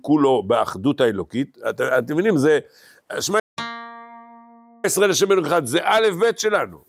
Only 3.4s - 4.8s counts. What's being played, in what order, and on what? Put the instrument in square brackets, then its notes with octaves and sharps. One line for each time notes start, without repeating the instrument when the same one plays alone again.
[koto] A#3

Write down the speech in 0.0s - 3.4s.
כולו באחדות האלוקית. את, אתם מבינים, זה, שמע